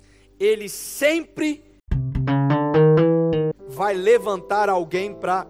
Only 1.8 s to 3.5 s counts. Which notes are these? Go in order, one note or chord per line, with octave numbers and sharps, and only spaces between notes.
C3
C3
C#3
D3
D#3
E3
D#3